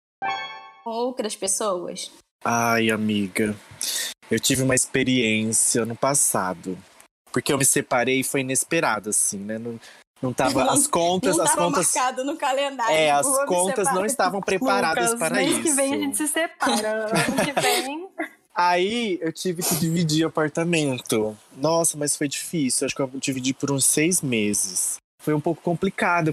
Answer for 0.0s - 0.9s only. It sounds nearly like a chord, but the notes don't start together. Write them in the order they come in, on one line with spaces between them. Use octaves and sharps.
G5 A5 C#6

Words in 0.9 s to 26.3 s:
outras pessoas? Ai, amiga. Eu tive uma experiência no passado. Porque eu me separei e foi inesperado, assim, né? Não, não tava. As contas, não as tava contas. marcado no calendário. É, as contas não estavam preparadas Lucas, para mês isso. que vem a gente se separa. Ano que vem. Aí eu tive que dividir apartamento. Nossa, mas foi difícil. Acho que eu dividi por uns seis meses. Foi um pouco complicado,